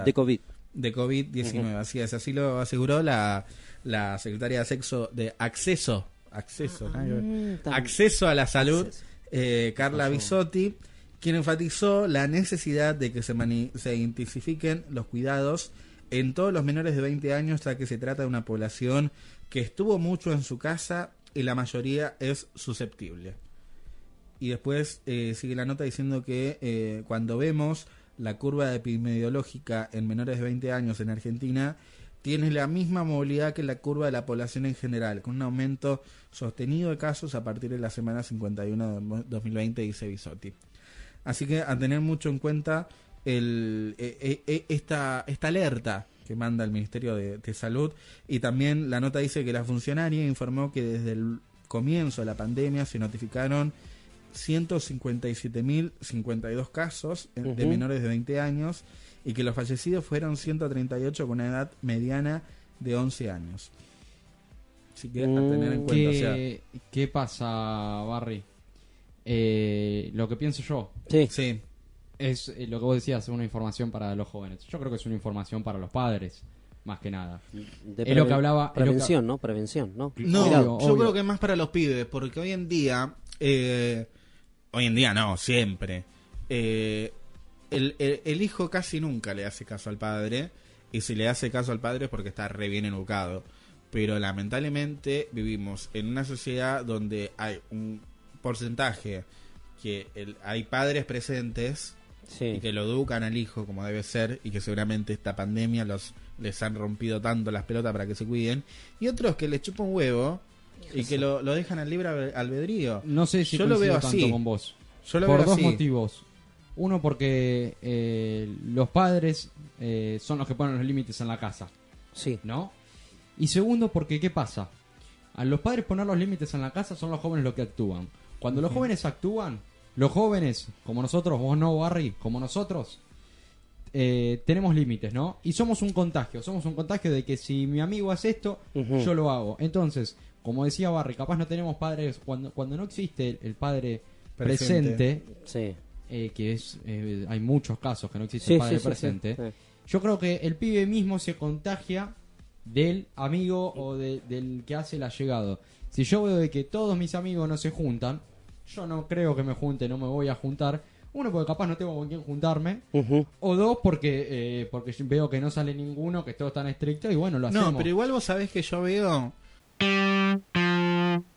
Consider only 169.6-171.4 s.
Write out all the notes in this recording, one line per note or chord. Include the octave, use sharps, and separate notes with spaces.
G3
F3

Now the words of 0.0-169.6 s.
de COVID. De COVID-19, Ujú. así es, así lo aseguró la, la secretaria de sexo de acceso, acceso, que ver. Mm, acceso a la salud, eh, Carla. Bisotti, quien enfatizó la necesidad de que se, mani- se intensifiquen los cuidados en todos los menores de 20 años, ya que se trata de una población que estuvo mucho en su casa y la mayoría es susceptible. Y después eh, sigue la nota diciendo que eh, cuando vemos la curva epidemiológica en menores de 20 años en Argentina, tiene la misma movilidad que la curva de la población en general, con un aumento sostenido de casos a partir de la semana 51 de 2020, dice Bisotti. Así que a tener mucho en cuenta el, eh, eh, eh, esta, esta alerta que manda el Ministerio de Salud y también la nota dice que la funcionaria informó que desde el comienzo de la pandemia se notificaron 157.052 casos eh, de menores de 20 años y que los fallecidos fueron 138 con una edad mediana de 11 años. Así que a tener en cuenta, o sea, ¿Qué, qué pasa, Barry? Eh, lo que pienso yo Sí. es eh, lo que vos decías, una información para los jóvenes. Yo creo que es una información para los padres, más que nada. De es lo que hablaba. es que- Prevención, ¿no? Prevención, ¿no? No, Obvio, yo obvio. creo que es más para los pibes, porque hoy en día, eh, hoy en día no, siempre, eh, el, el- el hijo casi nunca le hace caso al padre, y si le hace caso al padre es porque está re bien educado. Pero lamentablemente vivimos en una sociedad donde hay un porcentaje que el- hay padres presentes Sí. y que lo educan al hijo como debe ser y que seguramente esta pandemia los les han rompido tanto las pelotas para que se cuiden y otros que les chupan un huevo y que lo, lo dejan al libre albe- albedrío. No sé si yo lo veo tanto así. con vos. Yo lo por veo dos así. motivos. Uno porque eh, los padres eh, son los que ponen los límites en la casa, Sí. ¿no? Y segundo porque ¿qué pasa? A los padres poner los límites en la casa son los jóvenes los que actúan. Cuando los jóvenes actúan, los jóvenes, como nosotros, vos no, Barry, como nosotros, eh, tenemos límites, ¿no? Y somos un contagio, somos un contagio de que si mi amigo hace esto, yo lo hago. Entonces, como decía Barry, capaz no tenemos padres, cuando, cuando no existe el, padre Presente. presente, Sí. eh, que es eh, hay muchos casos que no existe Sí, el padre sí, presente, sí, sí. yo creo que el pibe mismo se contagia del amigo o de- del que hace el allegado. Si yo veo de que todos mis amigos no se juntan, yo no creo que me junte, no me voy a juntar. Uno, porque capaz no tengo con quién juntarme. O dos, porque eh, porque veo que no sale ninguno, que todo es tan estricto y bueno, lo hacemos. No, pero igual vos sabés que yo veo